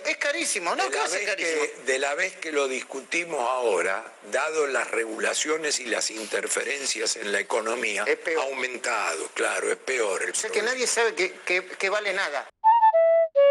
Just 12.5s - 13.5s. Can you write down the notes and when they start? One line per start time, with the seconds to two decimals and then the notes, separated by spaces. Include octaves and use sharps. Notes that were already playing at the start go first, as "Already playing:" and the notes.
12.64 A5
12.72 A#5
12.81 A5
12.93 E5
13.35 C#5